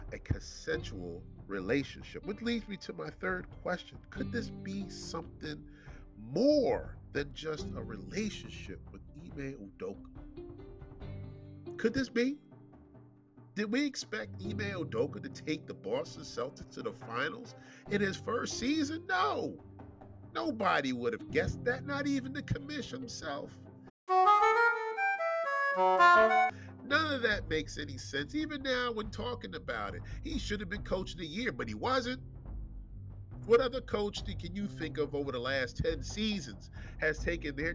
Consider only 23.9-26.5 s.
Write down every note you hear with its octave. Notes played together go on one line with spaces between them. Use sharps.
F#4
G#4
A4
A#4
A4
G5
E5
C#5
F#3
F4
A3
F#5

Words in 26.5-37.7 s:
None of that makes any sense. Even now, when talking about it, he should have been coach of the year, but he wasn't. What other coach can you think of over the last 10 seasons has taken their